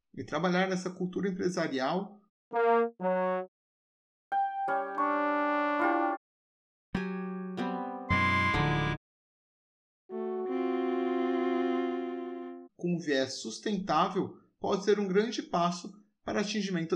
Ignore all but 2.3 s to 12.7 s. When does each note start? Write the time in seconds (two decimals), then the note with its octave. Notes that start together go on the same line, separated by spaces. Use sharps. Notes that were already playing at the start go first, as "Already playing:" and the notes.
2.52 A#3
3.01 F#3
4.32 G5
4.68 G3 C#4
4.98 D4 C#6
5.79 E4 F4 G4
6.95 F#3 G4 G#5
7.57 G3 B3 C4
8.10 F#2 B2 G#3 E4 C6 D6
8.54 D1 D3 F3 D#4 G#5
10.11 A3 F#4
10.48 C4 F4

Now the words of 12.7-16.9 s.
com um viés sustentável pode ser um grande passo para atingimento